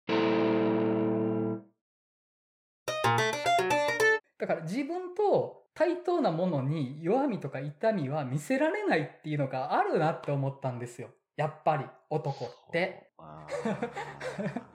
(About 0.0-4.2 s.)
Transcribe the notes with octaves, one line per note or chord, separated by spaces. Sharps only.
A#2 G3 E4 A4 A#4 C5
D#5
A#2
A3
D4
F5
F#3
D4
A#4
A4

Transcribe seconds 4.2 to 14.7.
だから自分と対等なものに弱みとか痛みは見せられないっていうのがあるなって思ったんですよ。やっぱり、男って。